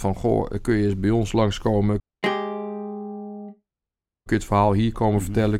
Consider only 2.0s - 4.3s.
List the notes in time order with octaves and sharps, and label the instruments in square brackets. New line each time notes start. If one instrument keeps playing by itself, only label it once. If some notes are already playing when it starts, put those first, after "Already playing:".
[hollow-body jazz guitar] G#3 G4